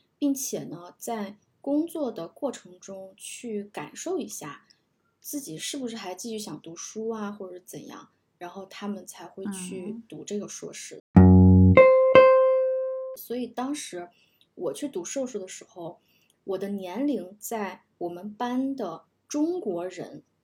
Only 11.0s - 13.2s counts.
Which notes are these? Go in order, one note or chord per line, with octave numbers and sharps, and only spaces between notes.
F#2
C5
C5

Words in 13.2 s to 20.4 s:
所以当时。我去读硕士的时候，我的年龄在我们班的中国人